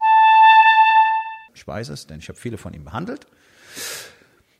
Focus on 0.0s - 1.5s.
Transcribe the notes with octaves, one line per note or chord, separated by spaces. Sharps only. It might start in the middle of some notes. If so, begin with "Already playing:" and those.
A5